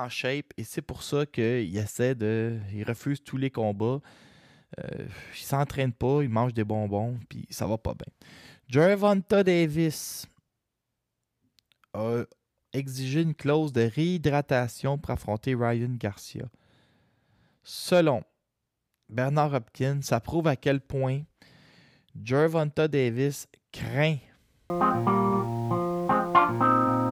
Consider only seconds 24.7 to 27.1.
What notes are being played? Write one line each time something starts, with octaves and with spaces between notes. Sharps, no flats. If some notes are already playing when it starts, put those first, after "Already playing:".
Already playing: F3
G#3 C4
A#2
G3 A#3
A#2
F3
F3 G#3 C4
D4 F4
A#2
C4 D#4
A#2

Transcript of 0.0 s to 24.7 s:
en shape et c'est pour ça qu'il essaie de. Il refuse tous les combats. Euh, il s'entraîne pas, il mange des bonbons, puis ça va pas bien. Gervonta Davis a exigé une clause de réhydratation pour affronter Ryan Garcia. Selon Bernard Hopkins, ça prouve à quel point Gervonta Davis craint